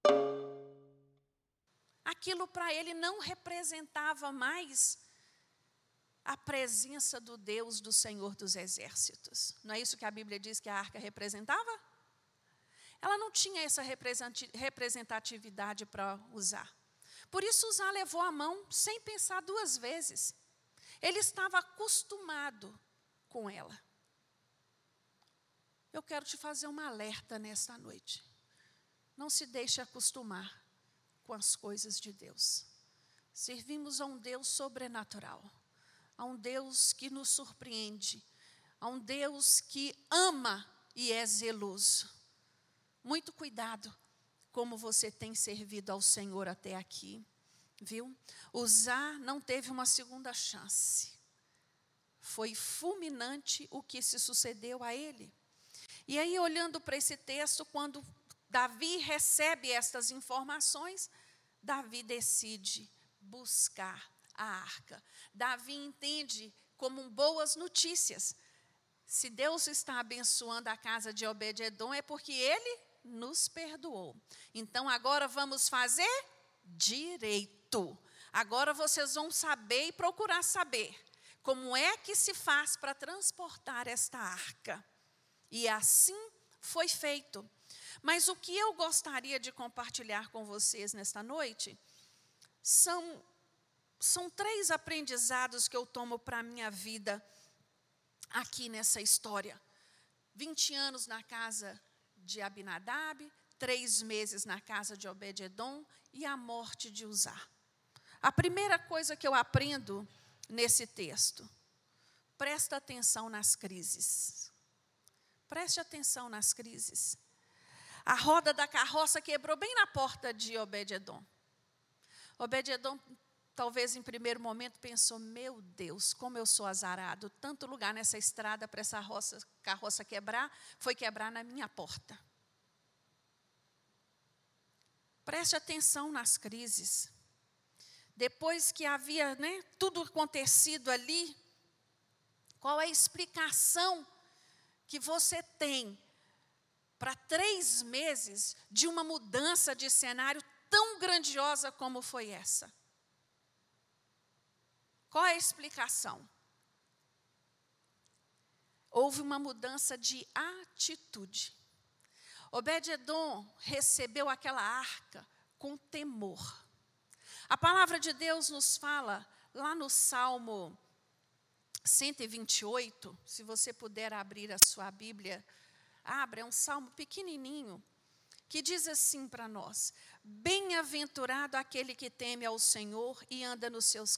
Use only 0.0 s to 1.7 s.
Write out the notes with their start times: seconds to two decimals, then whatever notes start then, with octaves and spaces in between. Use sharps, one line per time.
0.05 C#3 D5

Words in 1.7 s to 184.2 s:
Aquilo para ele não representava mais a presença do Deus do Senhor dos Exércitos. Não é isso que a Bíblia diz que a arca representava? Ela não tinha essa representatividade para usar. Por isso, Uzá levou a mão sem pensar duas vezes. Ele estava acostumado com ela. Eu quero te fazer uma alerta nesta noite. Não se deixe acostumar com as coisas de Deus. Servimos a um Deus sobrenatural, a um Deus que nos surpreende, a um Deus que ama e é zeloso. Muito cuidado como você tem servido ao Senhor até aqui. Viu? Usar não teve uma segunda chance. Foi fulminante o que se sucedeu a ele. E aí, olhando para esse texto, quando Davi recebe estas informações, Davi decide buscar a arca. Davi entende como boas notícias. Se Deus está abençoando a casa de Obed-Edom, é porque ele nos perdoou. Então agora vamos fazer direito. Agora vocês vão saber e procurar saber como é que se faz para transportar esta arca. E assim foi feito. Mas o que eu gostaria de compartilhar com vocês nesta noite são, são três aprendizados que eu tomo para a minha vida aqui nessa história. 20 anos na casa de Abinadab, três meses na casa de Obed-Edom e a morte de Uzá. A primeira coisa que eu aprendo nesse texto, presta atenção nas crises. Preste atenção nas crises. A roda da carroça quebrou bem na porta de Obed-Edom. Obed-Edom, talvez em primeiro momento, pensou: Meu Deus, como eu sou azarado. Tanto lugar nessa estrada para essa roça, carroça quebrar, foi quebrar na minha porta. Preste atenção nas crises. Depois que havia né, tudo acontecido ali, qual é a explicação que você tem para três meses de uma mudança de cenário tão grandiosa como foi essa? Qual é a explicação? Houve uma mudança de atitude. Obed-Edom recebeu aquela arca com temor. A palavra de Deus nos fala lá no Salmo 128, se você puder abrir a sua Bíblia, abra, é um salmo pequenininho, que diz assim para nós: Bem-aventurado aquele que teme ao Senhor e anda nos seus